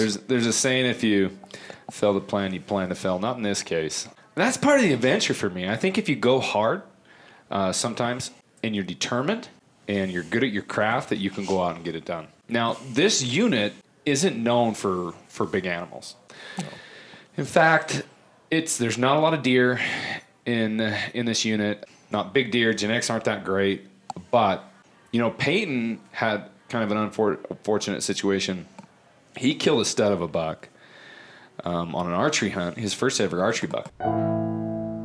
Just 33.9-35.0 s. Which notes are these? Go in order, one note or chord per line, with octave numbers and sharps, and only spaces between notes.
F#5
A2 E3 F5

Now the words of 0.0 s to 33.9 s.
there's there's a saying if you fail to plan, you plan to fail. Not in this case. That's part of the adventure for me. I think if you go hard, uh, sometimes, and you're determined and you're good at your craft, that you can go out and get it done. Now, this unit isn't known for for big animals. In fact, it's there's not a lot of deer in in this unit. Not big deer. Genetics aren't that great, but you know Payton had kind of an unfortunate situation. He killed a stud of a buck um, on an archery hunt. His first ever archery buck,